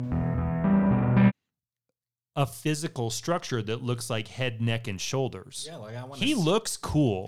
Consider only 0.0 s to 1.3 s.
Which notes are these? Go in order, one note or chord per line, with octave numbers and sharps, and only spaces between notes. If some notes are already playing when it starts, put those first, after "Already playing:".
Already playing: B2
E2
E2
G3
B2
G3